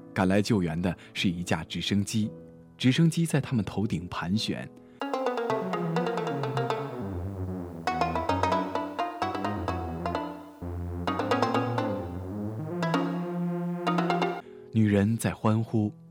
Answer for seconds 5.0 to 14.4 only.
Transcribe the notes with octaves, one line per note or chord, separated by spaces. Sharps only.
C#4
C4
B3
A#3
C3 A3
F#3
F3 G#3
E3
F3 B3
F3 A#3
E3 A3
C#3 A#3
C3 A3
C3 A#3
A3
C#3
B2
G2
F2
G2
F#2
F#2
F2
E2
F#4
F4
E4
F#2 C#4 D#4
D#4
D4 E4
D4 E4
D#4 F4
G2 E4 F#4
G2 E4
G#2 D#4 F4
F2
F2 E4 F#4
E2
F2
F4
D4 E4
F2
F#2 C#4 D#4
G#2 C4 D4
A2 B3 C#4
A#2 C4
A#2 B3 C#4
A#2
A2 C4 D4
G2
F2
F#2
G#2
A2
D#3
F3
E3 E4
F3 C#4 D#4
D#4 F4
E4 F#4
F4 G4
F4 G4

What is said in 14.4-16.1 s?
女人在欢呼，